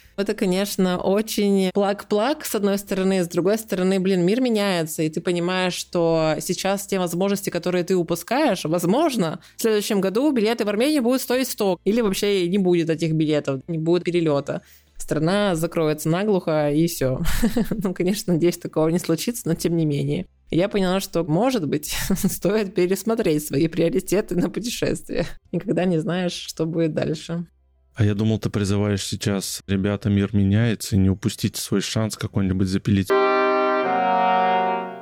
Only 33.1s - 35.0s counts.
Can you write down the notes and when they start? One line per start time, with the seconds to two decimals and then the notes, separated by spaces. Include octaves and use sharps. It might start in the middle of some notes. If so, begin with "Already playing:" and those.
Already playing: G3 C4 D#4 G4
33.83 C3 F#3 A#3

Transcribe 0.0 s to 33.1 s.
Это, конечно, очень плак-плак, с одной стороны, с другой стороны, блин, мир меняется, и ты понимаешь, что сейчас те возможности, которые ты упускаешь, возможно, в следующем году билеты в Армению будут стоить 100, или вообще не будет этих билетов, не будет перелета страна закроется наглухо, и все. ну, конечно, надеюсь, такого не случится, но тем не менее. Я поняла, что, может быть, стоит пересмотреть свои приоритеты на путешествие. Никогда не знаешь, что будет дальше. А я думал, ты призываешь сейчас, ребята, мир меняется, не упустите свой шанс какой-нибудь запилить